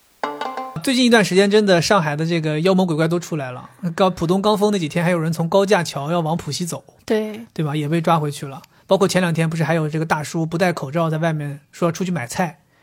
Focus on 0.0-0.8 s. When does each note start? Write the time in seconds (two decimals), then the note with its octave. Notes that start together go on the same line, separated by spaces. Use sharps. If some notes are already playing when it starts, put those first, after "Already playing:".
0.23 D3 D4
0.41 D4
0.45 C4
0.57 C4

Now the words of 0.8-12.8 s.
最近一段时间，真的上海的这个妖魔鬼怪都出来了。刚浦东刚封那几天，还有人从高架桥要往浦西走，对对吧？也被抓回去了。包括前两天不是还有这个大叔不戴口罩在外面说要出去买菜，